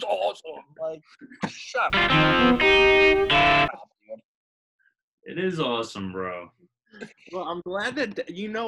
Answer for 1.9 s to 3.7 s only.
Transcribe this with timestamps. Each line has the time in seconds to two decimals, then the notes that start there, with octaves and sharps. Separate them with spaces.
1.94 G3 F4
2.10 D#3 F3 C4
2.38 B3
2.61 D#4 G4
3.31 D3 E4 F5